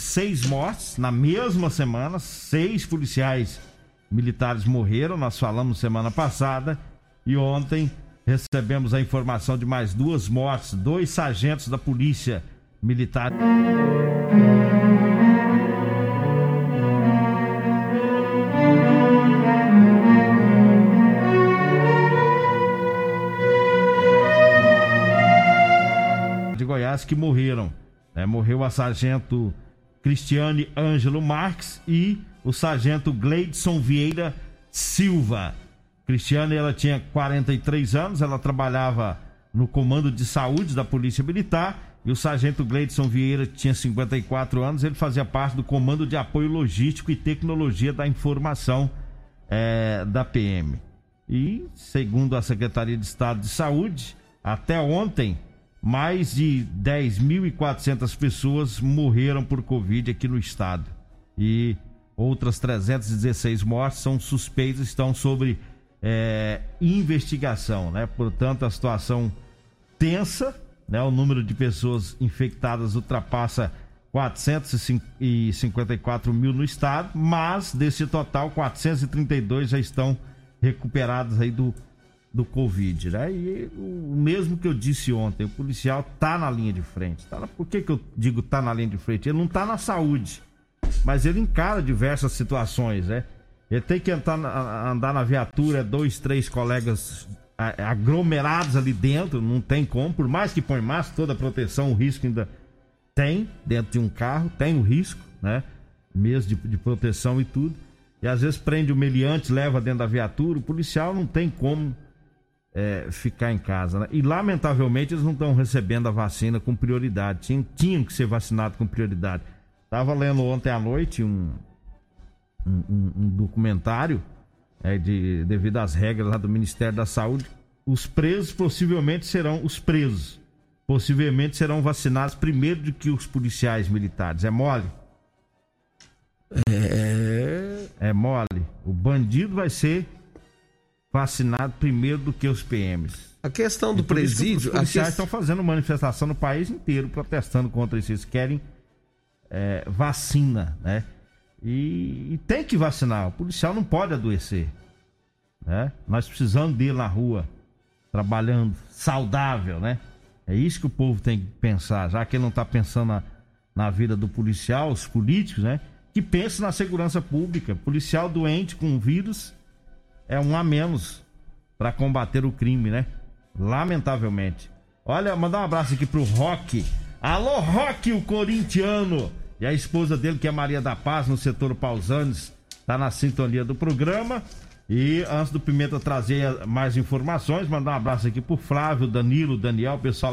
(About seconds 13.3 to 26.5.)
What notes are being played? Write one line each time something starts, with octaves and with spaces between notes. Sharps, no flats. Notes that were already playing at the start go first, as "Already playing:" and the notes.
Already playing: A#2 F#3
A#3
D3 F#3
B2 F#3 G#3
B2 F#3
A#3
A#2 F#3 B3
D3 F#3
B2 F#3 B3
A#3
B2 F#3
A#3
A#2 F#3 B3
D3 F3 D4
B3
D3 F3
A#3
A#2 F#3 G#3
A#3
B2 F#3 G#3
B2 F#3 A#3
F#4
D3 F#3
A#4
A#2 F#3 B4
A#2 F3 B4
B2 F#3 B4
B2 F#3 B4
D#5
A#2 F#3
A#2 F3 F5
A#2 F#3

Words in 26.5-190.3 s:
de Goiás que morreram. É, morreu a sargento Cristiane Ângelo Marques e o sargento Gleidson Vieira Silva. Cristiane, ela tinha 43 anos, ela trabalhava no comando de saúde da Polícia Militar e o sargento Gleidson Vieira tinha 54 anos, ele fazia parte do comando de apoio logístico e tecnologia da informação é, da PM. E, segundo a Secretaria de Estado de Saúde, até ontem, mais de 10.400 pessoas morreram por Covid aqui no estado. E outras 316 mortes são suspeitas, estão sobre é, investigação, né? Portanto, a situação tensa, né? O número de pessoas infectadas ultrapassa 454 mil no estado, mas desse total, 432 já estão recuperados aí do, do Covid, né? E o mesmo que eu disse ontem, o policial tá na linha de frente. Tá na, por que, que eu digo tá na linha de frente? Ele não tá na saúde, mas ele encara diversas situações, né? Ele tem que entrar, andar na viatura, dois, três colegas aglomerados ali dentro, não tem como, por mais que põe máscara, toda a proteção, o risco ainda tem dentro de um carro, tem o risco, né? Mesmo de, de proteção e tudo. E às vezes prende o meliante, leva dentro da viatura, o policial não tem como é, ficar em casa. Né? E lamentavelmente eles não estão recebendo a vacina com prioridade. Tinham, tinham que ser vacinados com prioridade. Tava lendo ontem à noite um, um, um documentário é, de, devido às regras lá do Ministério da Saúde. Os presos possivelmente serão os presos possivelmente serão vacinados primeiro do que os policiais militares. É mole? É. É mole. O bandido vai ser vacinado primeiro do que os PMs. A questão do presídio. Os policiais estão fazendo manifestação no país inteiro protestando contra isso. Eles querem é, vacina, né? E, e, tem que vacinar. O policial não pode adoecer. Né? Nós precisamos dele na rua, trabalhando, saudável, né? É isso que o povo tem que pensar, já que ele não está pensando na, na vida do policial, os políticos, né? Que pense na segurança pública. Policial doente com vírus é um a menos para combater o crime, né? Lamentavelmente. Olha, mandar um abraço aqui pro Rock. Alô, Rock, o corintiano. E a esposa dele, que é Maria da Paz, no setor Pausanes, tá na sintonia do programa. E antes do Pimenta trazer mais informações, mandar um abraço aqui pro Flávio, Danilo, Daniel, pessoal